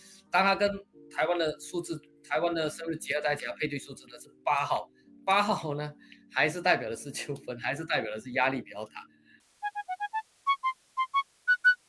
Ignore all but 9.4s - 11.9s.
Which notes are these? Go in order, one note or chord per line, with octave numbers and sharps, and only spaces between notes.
G#5
G#5
F#5
G#5
A5
C#6
C6
C6
C#6
F#6
F#6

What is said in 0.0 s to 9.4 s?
当他跟台湾的数字，台湾的生日结合在一起，配对数字呢是八号，八号呢还是代表的是纠纷，还是代表的是压力比较大，